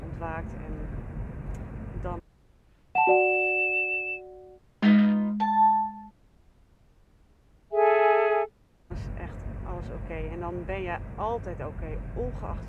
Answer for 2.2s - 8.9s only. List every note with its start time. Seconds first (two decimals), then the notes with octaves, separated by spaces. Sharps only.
2.95 F#5 A5 E7
3.07 F#4 D5 F#5
4.82 G#3 B3 D#4 F4
5.40 A5
7.72 G#4 A4 E5 G#5